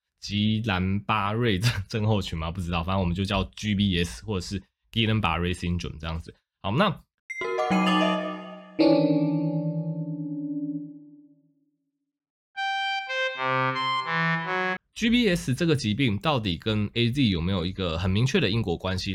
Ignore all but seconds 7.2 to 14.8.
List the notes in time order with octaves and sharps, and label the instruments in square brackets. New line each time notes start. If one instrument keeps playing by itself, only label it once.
[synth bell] C7
F#4 A#4
D#5 F#5 D6
F#3 D#4 G5 C7 D#7
D#4 D6 D#6 A6 F7 F#7
D#5 E5
[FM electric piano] D#3 E3 C#4 D4
[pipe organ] G5
C5
C3
C6
E3
F#3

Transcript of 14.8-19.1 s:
GBS 这个疾病到底跟 AZ 有没有一个很明确的因果关系？